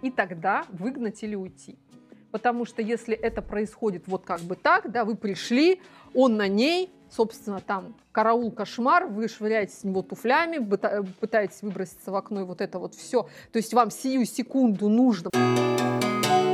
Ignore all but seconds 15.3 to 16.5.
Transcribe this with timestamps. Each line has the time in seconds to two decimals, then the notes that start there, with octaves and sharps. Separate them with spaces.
15.33 B2 E4 G#4
15.56 D4
15.78 B2
16.01 G#3
16.23 D3 F#4 A4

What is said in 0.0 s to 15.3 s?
и тогда выгнать или уйти. Потому что если это происходит вот как бы так, да, вы пришли, он на ней, собственно, там караул, кошмар, вы швыряете с него туфлями, пытаетесь выброситься в окно и вот это вот все. То есть вам сию секунду нужно